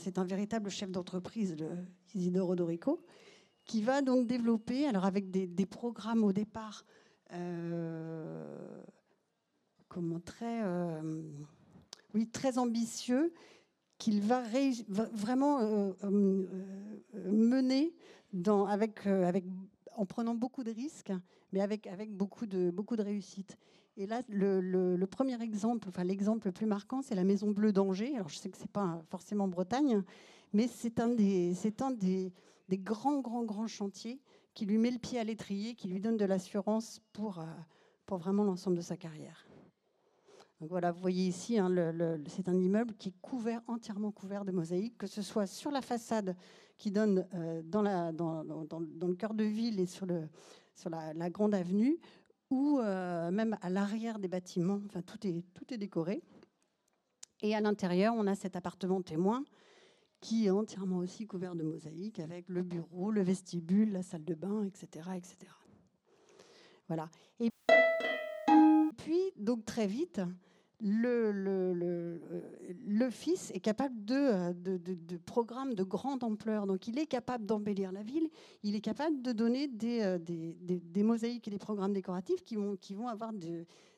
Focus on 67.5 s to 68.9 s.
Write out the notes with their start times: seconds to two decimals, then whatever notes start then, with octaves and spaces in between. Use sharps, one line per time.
67.69 E5
68.00 D#5 E5
68.48 D#4 G#5